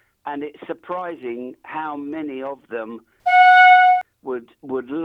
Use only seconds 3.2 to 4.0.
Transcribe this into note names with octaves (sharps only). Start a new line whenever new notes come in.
F#5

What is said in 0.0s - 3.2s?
And it's surprising how many of them